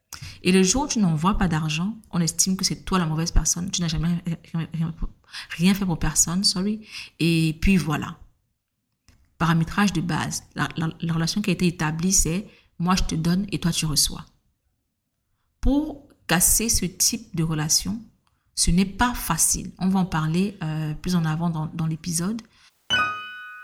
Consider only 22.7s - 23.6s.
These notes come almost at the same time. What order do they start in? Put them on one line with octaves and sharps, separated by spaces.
F#7 F#6 D#7 D#6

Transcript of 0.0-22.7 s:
Et le jour où tu n'envoies pas d'argent, on estime que c'est toi la mauvaise personne. Tu n'as jamais rien fait pour personne, sorry. Et puis voilà. Paramétrage de base. La, la relation qui a été établie, c'est moi je te donne et toi tu reçois. Pour casser ce type de relation, ce n'est pas facile. On va en parler euh, plus en avant dans, dans l'épisode.